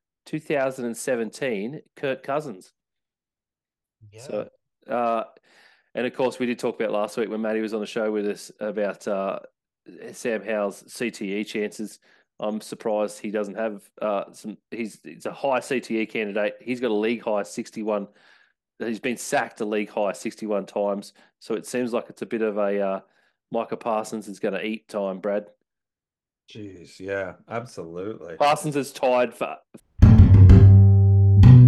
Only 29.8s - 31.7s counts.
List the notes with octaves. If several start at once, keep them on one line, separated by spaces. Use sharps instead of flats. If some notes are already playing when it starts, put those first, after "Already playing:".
A2
G2
F#2
G2
B2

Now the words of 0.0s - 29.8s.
2017, Kirk Cousins. Yeah. So, uh, and of course, we did talk about last week when Matty was on the show with us about uh, Sam Howell's CTE chances. I'm surprised he doesn't have uh, some. He's it's a high CTE candidate. He's got a league high 61 He's been sacked a league high 61 times. So it seems like it's a bit of a uh, Micah Parsons is going to eat time, Brad. Jeez, yeah, absolutely. Parsons is tied for